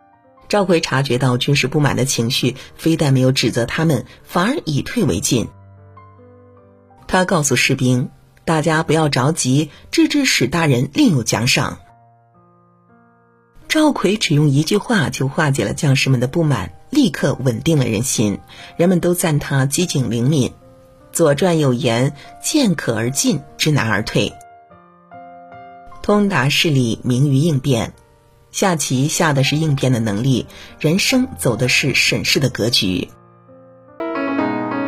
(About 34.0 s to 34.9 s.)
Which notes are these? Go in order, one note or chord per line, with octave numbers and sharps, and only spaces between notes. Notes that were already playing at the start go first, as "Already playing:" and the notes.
Already playing: E4 A#4
C#4
C#4
B2 G#3 D#4
C#4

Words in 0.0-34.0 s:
赵奎察觉到军士不满的情绪，非但没有指责他们，反而以退为进。他告诉士兵：“大家不要着急，制置使大人另有奖赏。”赵奎只用一句话就化解了将士们的不满，立刻稳定了人心。人们都赞他机警灵敏。《左传》有言：“见可而进，知难而退。”通达事理，明于应变。下棋下的是应变的能力，人生走的是审视的格局。